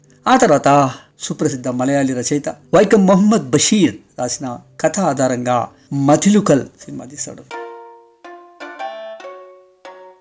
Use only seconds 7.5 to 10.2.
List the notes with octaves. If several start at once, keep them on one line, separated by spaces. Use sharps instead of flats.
F4 A#4
F4
D4 F4 D5 F#5
A3 G5
F#4 C#5
F#3